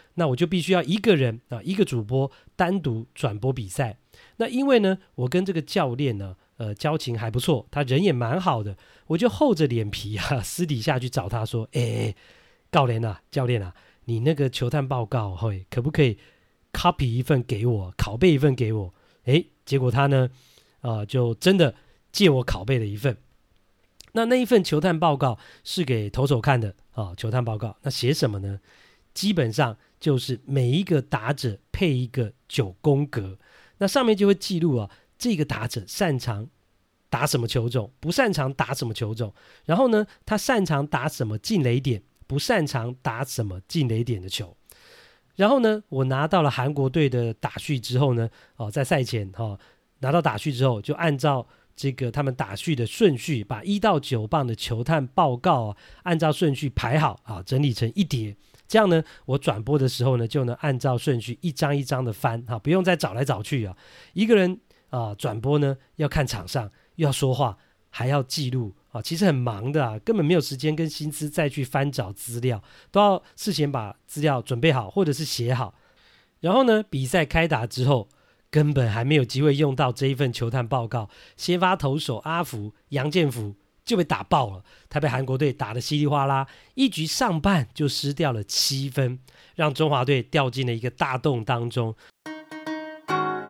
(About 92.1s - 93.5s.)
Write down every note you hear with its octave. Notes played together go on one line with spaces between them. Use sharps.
D#4
D#4
D#4
G#2 D#3 G#3 C#4 F#4